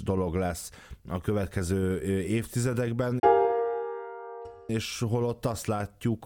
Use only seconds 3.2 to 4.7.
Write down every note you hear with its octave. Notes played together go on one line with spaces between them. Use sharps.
G4 A#4 F5 G#5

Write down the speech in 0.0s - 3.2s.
dolog lesz a következő évtizedekben,